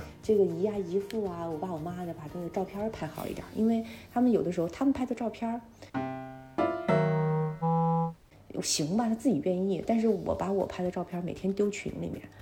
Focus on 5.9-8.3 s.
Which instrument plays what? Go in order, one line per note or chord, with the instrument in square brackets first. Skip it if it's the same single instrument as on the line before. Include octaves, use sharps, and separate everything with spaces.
[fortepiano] C3
E4 F4 D5
[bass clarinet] D#3 [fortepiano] F#3 A#3 E5
[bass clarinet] E3